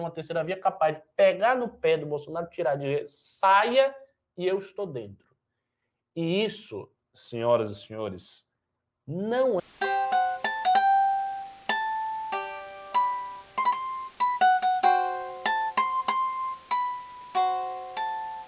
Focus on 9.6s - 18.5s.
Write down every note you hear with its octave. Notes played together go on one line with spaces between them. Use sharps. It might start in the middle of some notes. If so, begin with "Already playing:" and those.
G4 C5 G5
F#5
A5
F#5
G5
A5
G4 D5
B5
C6
B5
C6
B5
F#5
F#5
F#4 C5 G5
A5
C6
C6
B5
F#4 C5
A5